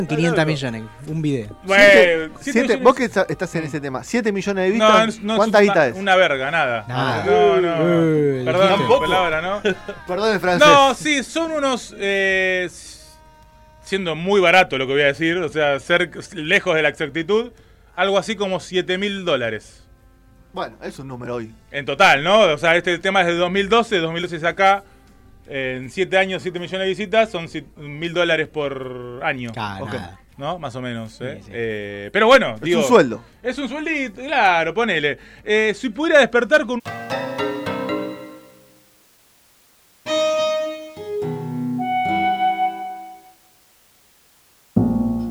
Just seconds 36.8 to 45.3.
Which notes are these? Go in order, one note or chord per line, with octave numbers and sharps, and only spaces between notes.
A#2 G4
C3 E4 C#5 G5 G#5 A#5
D4 D#4 G#4 C5
C3 G3 C4 A#4
D#4 G#4 D5
D#4 D#5
G#4
B2 D#3
F#5
G3 E4
A#1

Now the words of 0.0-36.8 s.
en 500 millones. Un video. bueno, Siete- siete siete- millones- vos que está- estás en ese tema, 7 millones de No, vistas, no, ¿cuánta es guita una, es? Una verga, nada. Nada. No, no. Eh, Perdón por palabra, ¿no? Perdón el francés. No, sí, son unos. eh, siendo muy barato lo que voy a decir, o sea, ser lejos de la exactitud, algo así como 7 mil dólares. Bueno, es un número hoy. En total, ¿no? O sea, este tema es de 2012, 2012 es acá. En 7 años, 7 millones de visitas, son mil dólares por año. Claro, nada. ¿No? Más o menos. ¿eh? Sí, sí. Eh, pero bueno, Es digo. un sueldo. Es un sueldito, claro, ponele. Eh, si pudiera despertar con